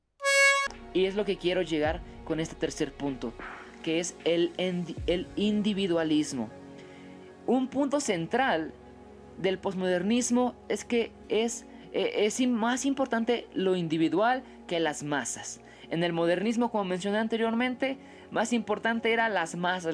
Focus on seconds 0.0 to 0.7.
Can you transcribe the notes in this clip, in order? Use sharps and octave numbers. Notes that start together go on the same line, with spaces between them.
C#5